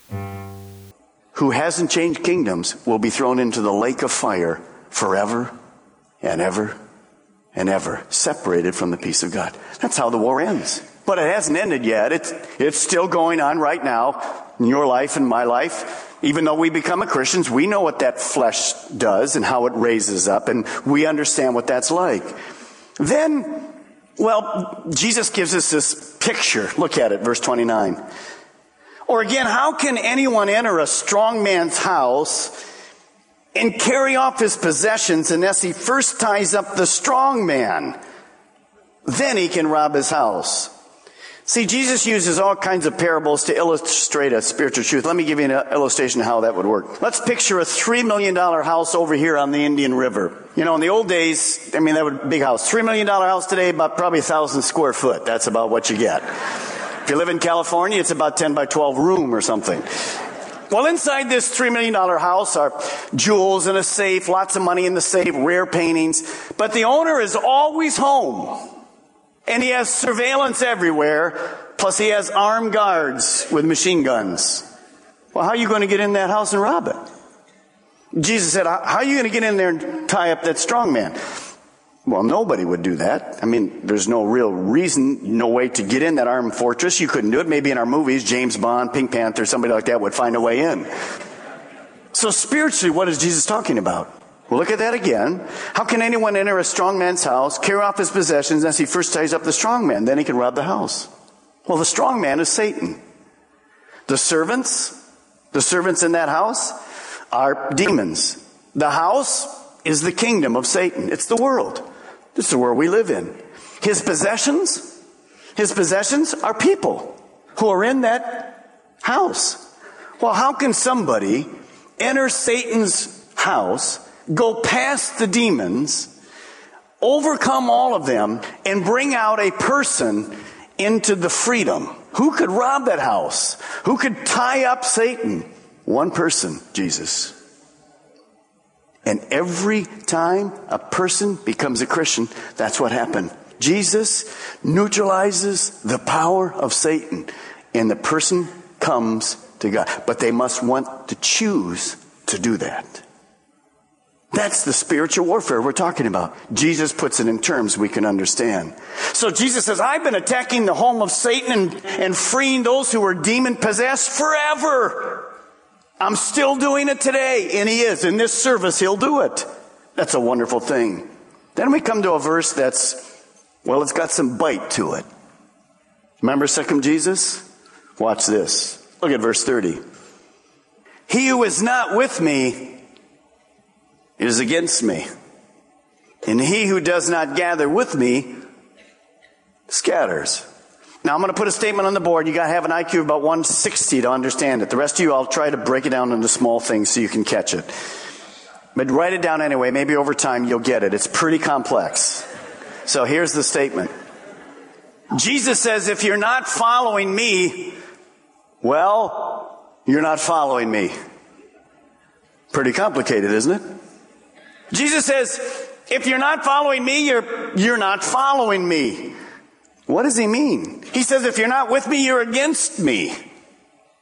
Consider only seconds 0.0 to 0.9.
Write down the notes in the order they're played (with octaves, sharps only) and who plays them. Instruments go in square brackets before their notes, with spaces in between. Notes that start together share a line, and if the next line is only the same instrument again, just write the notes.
[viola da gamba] G2